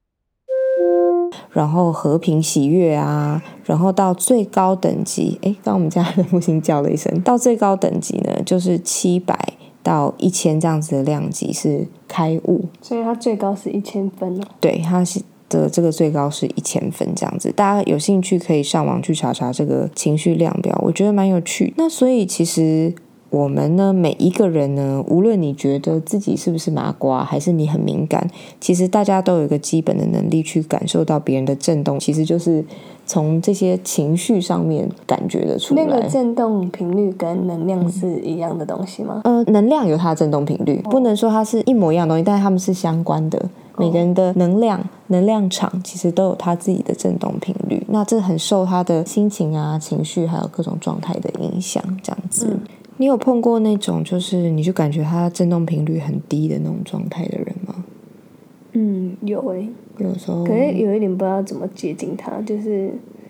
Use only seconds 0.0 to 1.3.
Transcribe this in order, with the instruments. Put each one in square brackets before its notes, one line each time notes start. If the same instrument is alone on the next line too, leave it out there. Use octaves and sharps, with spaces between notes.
[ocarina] C5
[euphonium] F4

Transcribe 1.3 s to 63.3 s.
然后和平喜悦啊，然后到最高等级，哎，刚我们家的木星叫了一声，到最高等级呢，就是七百。到一千这样子的量级是开悟，所以它最高是一千分哦。对，它是的这个最高是一千分这样子，大家有兴趣可以上网去查查这个情绪量表，我觉得蛮有趣。那所以其实我们呢，每一个人呢，无论你觉得自己是不是麻瓜，还是你很敏感，其实大家都有一个基本的能力去感受到别人的震动，其实就是。从这些情绪上面感觉得出来，那个震动频率跟能量是一样的东西吗？呃，能量有它的震动频率，不能说它是一模一样的东西，但是它们是相关的。每个人的能量、能量场其实都有他自己的振动频率，那这很受他的心情啊、情绪还有各种状态的影响。这样子，你有碰过那种就是你就感觉他震动频率很低的那种状态的人吗？嗯，有诶。有时候，可是有一点不知道怎么接近他，就是，